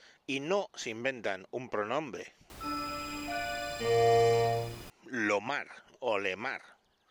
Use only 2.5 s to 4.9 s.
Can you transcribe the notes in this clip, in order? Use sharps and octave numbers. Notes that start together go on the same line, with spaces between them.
D4 E6 D#7
D5 F5 F#6 D#7
A#2 A#3 F5